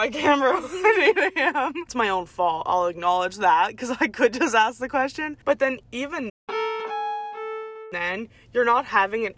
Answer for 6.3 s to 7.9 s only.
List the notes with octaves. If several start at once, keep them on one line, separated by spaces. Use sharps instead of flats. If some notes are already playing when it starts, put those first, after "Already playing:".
A4 A#4
G#5
A4